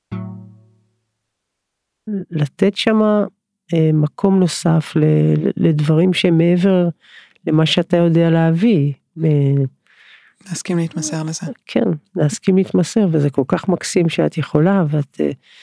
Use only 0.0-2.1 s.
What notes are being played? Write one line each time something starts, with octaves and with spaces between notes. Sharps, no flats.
A2 F#3